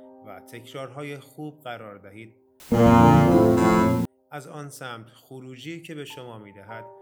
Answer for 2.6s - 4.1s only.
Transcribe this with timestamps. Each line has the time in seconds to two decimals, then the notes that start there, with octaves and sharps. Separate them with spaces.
2.72 A#2 A#3
2.86 F2
3.01 D3
3.14 F2
3.28 A2 F3
3.42 F2
3.56 A2 F3
3.71 F2
3.85 A#2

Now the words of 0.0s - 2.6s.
و تکرارهای خوب قرار دهید